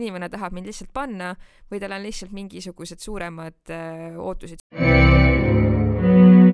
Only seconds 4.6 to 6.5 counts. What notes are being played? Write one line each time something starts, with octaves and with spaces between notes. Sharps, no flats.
C2 E3 C4 D5 C#7
D2 G#2
F#3 B3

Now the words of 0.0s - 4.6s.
inimene tahab mind lihtsalt panna või tal on lihtsalt mingisugused suuremad äh, ootused